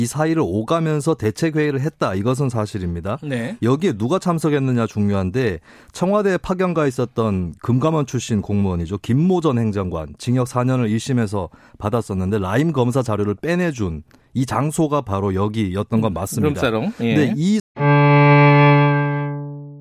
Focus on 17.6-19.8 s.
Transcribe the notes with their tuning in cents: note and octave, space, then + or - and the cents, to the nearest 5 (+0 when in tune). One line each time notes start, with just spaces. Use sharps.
D3 -25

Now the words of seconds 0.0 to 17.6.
사이를 오가면서 대책 회의를 했다. 이것은 사실입니다. 네. 여기에 누가 참석했느냐 중요한데 청와대에 파견가 있었던 금감원 출신 공무원이죠. 김모 전 행정관 징역 4년을 1심에서 받았었는데 라임 검사 자료를 빼내준 이 장소가 바로 여기였던 건 맞습니다. 룸사롱. 예. 근데 이